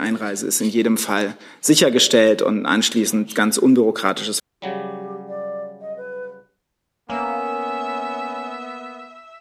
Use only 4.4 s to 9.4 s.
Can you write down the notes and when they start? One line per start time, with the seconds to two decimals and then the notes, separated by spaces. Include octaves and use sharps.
4.62 C#3 F#3 G3 G4
5.28 D5
5.81 D#5
5.97 B4
7.10 A#3 B3 C#4 E5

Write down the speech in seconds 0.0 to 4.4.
Einreise ist in jedem Fall sichergestellt und anschließend ganz unbürokratisches